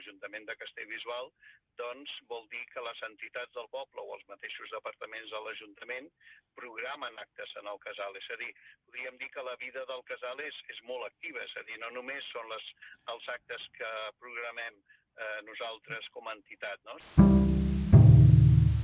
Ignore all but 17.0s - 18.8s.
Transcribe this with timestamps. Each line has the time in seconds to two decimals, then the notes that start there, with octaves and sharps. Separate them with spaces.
17.17 C#2 E3 G3
17.92 D2 A2 C3 D#3